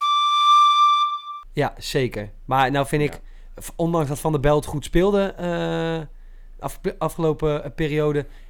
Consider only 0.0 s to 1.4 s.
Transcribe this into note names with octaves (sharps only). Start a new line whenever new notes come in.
D6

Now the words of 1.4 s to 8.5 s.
Ja, zeker. Maar nou vind ik, ondanks dat Van der Belt goed speelde eh, af, afgelopen periode,